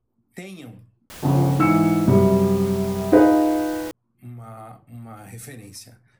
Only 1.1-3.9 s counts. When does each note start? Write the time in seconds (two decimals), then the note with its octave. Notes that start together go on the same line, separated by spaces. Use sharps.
1.23 G1 C#3 F3
1.59 G#2 E3 E6 C#7
2.07 F#2 C3 G3
3.12 D#4 F4 G#4 B4